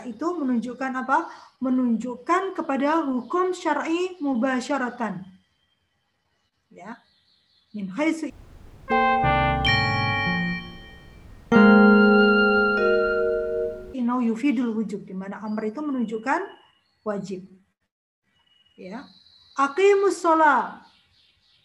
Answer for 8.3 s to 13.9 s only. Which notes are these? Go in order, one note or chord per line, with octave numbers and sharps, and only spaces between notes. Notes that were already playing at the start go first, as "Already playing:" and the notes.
A#3 A4 C5 G5
C2 C3 D#3 D4
G#2 B2 D3 C#4 A#6 D7 G7
F3
G#3 A#3 G#4 C5 G5 F6
F#4 A#4 D#5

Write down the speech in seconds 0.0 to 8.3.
itu menunjukkan apa? Menunjukkan kepada hukum syar'i mubasyaratan. Ya min haitsu